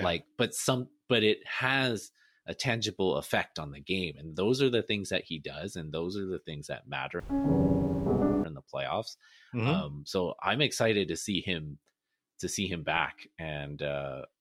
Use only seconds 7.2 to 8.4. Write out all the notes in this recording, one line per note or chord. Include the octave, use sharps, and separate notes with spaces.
C#4
F#1 E2 C3 D#3
C2 B2 G#3
D4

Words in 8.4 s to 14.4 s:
in the playoffs. Mm-hmm. Um, so I'm excited to see him to see him back, and uh,